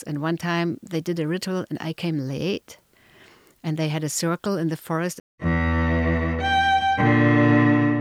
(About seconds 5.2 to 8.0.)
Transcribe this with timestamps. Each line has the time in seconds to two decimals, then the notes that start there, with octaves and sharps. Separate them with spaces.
5.42 E2 E3
6.41 G5
6.97 A#2 D3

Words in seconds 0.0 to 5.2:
And one time they did a ritual and I came late. And they had a circle in the forest